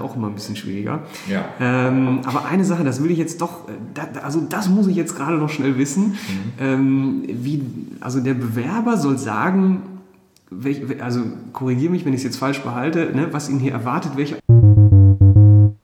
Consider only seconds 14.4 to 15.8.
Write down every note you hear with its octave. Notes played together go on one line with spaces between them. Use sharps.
A#2
G#2
G#2
G2
G2
G#2